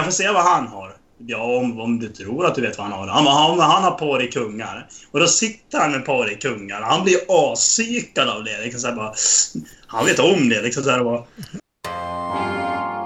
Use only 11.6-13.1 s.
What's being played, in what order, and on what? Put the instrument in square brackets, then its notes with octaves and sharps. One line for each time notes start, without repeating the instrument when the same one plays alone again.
[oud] F2 [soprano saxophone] C6
[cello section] G2 F4 [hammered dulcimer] A#3 C#4 G4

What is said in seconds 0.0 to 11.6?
jag får säga vad han har. Ja, om, om du tror att du vet vad han har. Han, han, han har par i kungar. Och då sitter han med par i kungar. Han blir aspsykad av det. Liksom så bara, han vet om det. Liksom så här bara,